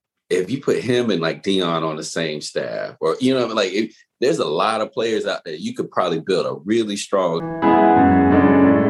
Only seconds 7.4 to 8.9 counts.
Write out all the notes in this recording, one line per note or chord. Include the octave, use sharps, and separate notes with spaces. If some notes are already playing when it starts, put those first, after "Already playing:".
Already playing: E3
G#3 B3 E4 G#4
F#2
C#3 G#3 D4 A4
A2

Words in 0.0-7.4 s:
if you put him and like Deion on the same staff, or you know, like if, there's a lot of players out there, you could probably build a really strong